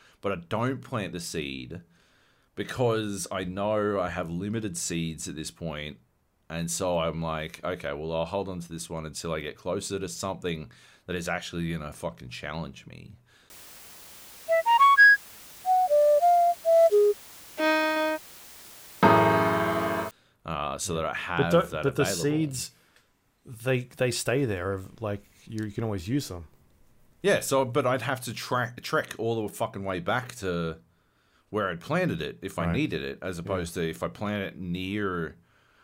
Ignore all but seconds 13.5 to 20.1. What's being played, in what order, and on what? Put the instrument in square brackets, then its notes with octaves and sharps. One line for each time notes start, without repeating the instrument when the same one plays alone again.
[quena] E5
A#5
C#6
G#6
[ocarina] F#5
D5
F5
E5
G#4
[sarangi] D#4
[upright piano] A1 F#2 A2 G#4 A#5 D#6